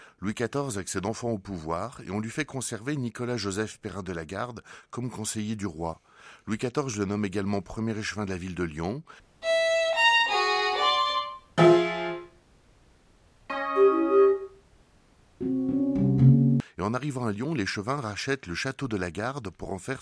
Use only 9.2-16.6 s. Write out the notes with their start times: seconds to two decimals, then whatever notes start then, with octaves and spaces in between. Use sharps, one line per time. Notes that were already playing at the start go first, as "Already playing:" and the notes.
9.43 E5
9.95 A#5
10.29 F#4 G#4
10.78 D5 C6
11.58 F3 F4 G#4 E5
13.50 C#4 D#5
13.76 G4
13.92 E4
14.09 G4
15.41 C4 F#4
15.69 C#4 D4
15.95 C2
16.18 C#3 A#3